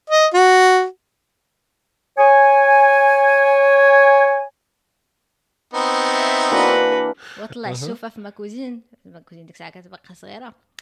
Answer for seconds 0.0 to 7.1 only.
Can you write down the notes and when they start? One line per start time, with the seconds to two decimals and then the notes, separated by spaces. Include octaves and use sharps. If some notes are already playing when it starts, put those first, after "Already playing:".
0.10 D#5
0.34 F#4
2.18 C#5 G#5
5.74 B3 C4 D#4
6.14 E5
6.51 E3 A#3 D4 F#4 B4